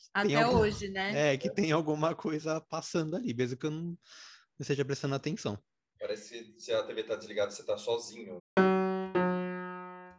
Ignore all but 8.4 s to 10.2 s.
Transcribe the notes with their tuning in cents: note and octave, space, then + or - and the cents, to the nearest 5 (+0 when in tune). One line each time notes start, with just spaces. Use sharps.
F#3 +35
F#3 -40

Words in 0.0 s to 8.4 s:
Até algum... hoje, né? É, que tem alguma coisa passando ali, mesmo que eu não, não esteja prestando atenção. Parece que se a TV tá desligada, você tá sozinho.